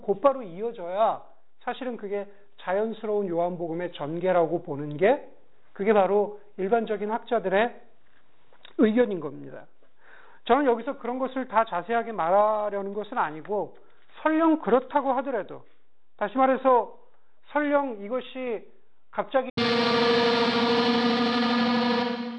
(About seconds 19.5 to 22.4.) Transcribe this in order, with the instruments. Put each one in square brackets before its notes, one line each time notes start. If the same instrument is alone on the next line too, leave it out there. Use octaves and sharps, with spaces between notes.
[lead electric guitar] A#3 B3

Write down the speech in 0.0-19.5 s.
곧바로 이어져야 사실은 그게 자연스러운 요한복음의 전개라고 보는 게 그게 바로 일반적인 학자들의 의견인 겁니다. 저는 여기서 그런 것을 다 자세하게 말하려는 것은 아니고 설령 그렇다고 하더라도 다시 말해서 설령 이것이 갑자기